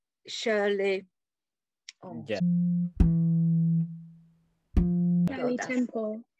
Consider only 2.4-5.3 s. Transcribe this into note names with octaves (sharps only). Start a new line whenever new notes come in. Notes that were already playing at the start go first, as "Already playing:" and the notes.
Already playing: F3
E3
F3